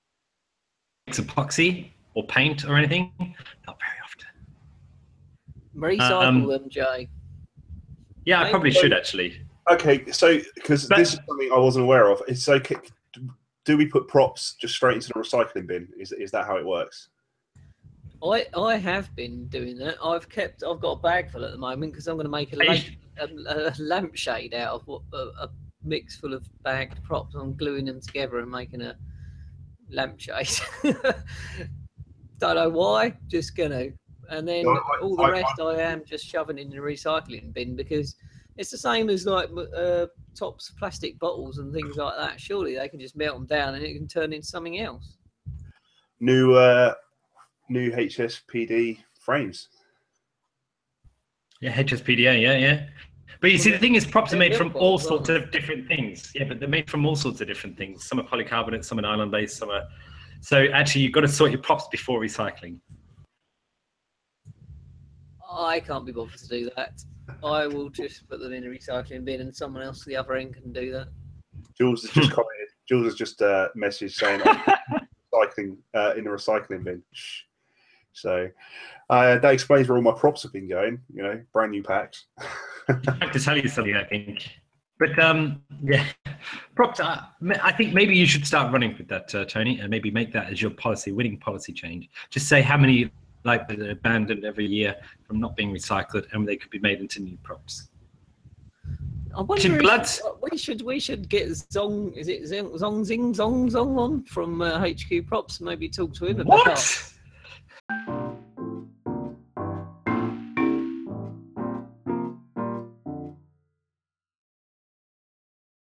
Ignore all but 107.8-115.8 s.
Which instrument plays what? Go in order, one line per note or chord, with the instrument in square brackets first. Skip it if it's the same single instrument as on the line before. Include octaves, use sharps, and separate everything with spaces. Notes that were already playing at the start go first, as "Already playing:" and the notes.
[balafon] A3
[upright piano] C2 A#2 G3 D4 F4
A2 F3 A3 C4
D2 C3 F3 A#3 D4
G1 G2 E3
[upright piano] A#1 A2 F3 C4 F4 [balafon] A#3 D4
[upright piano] D2 D3 A3 D4 G4 [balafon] C4 E4
[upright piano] A1 A2 E3 G3
A#1 A#2 G3 C4
C3 F3 A#3
A#2 G3 A#3 F4 A#4
F2 D3 F3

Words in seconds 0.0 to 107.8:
Mix epoxy or paint or anything? Not very often. Recycle Um, them, Jay. Yeah, I probably so- should actually. Okay, so because this is something I wasn't aware of. It's okay. Do we put props just straight into the recycling bin? Is is that how it works? I I have been doing that. I've kept. I've got a bag full at the moment because I'm going to make a, lamp, a, a lampshade out of what, a, a mix full of bagged props. I'm gluing them together and making a lampshade. Don't know why. Just gonna. And then No, I- all the I- rest I am just shoving in the recycling bin because it's the same as like uh, tops plastic bottles and things like that. Surely they can just melt them down and it can turn into something else. New uh, new HSPD frames. Yeah, HSPDA, yeah, yeah. But you see, the thing is, props are They're made from all sorts aren't of different things. Yeah, but they're made from all sorts of different things. Some are polycarbonate, some are nylon based, some are. So actually, you've got to sort your props before recycling. I can't be bothered to do that. I will just put them in a recycling bin, and someone else at the other end can do that. Jules has just commented. Jules has just uh, messaged saying I'm recycling uh, in the recycling bin. So uh, that explains where all my props have been going. You know, brand new packs. I have to tell you something, I think. But um, yeah, props. Uh, I think maybe you should start running with that, uh, Tony, and maybe make that as your policy, winning policy change. Just say how many like that are abandoned every year from not being recycled, and they could be made into new props. I wonder if uh, we should we should get Zong is it Zong Zong Zing Zong Zong on from uh, HQ Props. Maybe talk to him about. What?